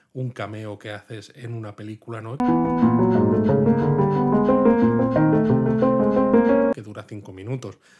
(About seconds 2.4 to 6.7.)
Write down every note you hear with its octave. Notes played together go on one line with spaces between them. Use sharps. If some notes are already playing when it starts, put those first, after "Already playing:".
Already playing: B3
E3
B3
A#2
F#3
G#2
A3
C#3
A#3
D3
G3
B3
G#3
C4
A#3
A#2
C4
D#3
A3
C3
A3
C4
G#3
C4
A#3
C#4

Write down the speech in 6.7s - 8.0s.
Que dura cinco minutos.